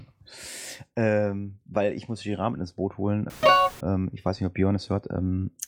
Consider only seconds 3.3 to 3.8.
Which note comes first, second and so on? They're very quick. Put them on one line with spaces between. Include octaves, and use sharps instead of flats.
D#5 C#5 F#5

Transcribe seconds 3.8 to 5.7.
Ähm, ich weiß nicht, ob Björn es hört. Ähm,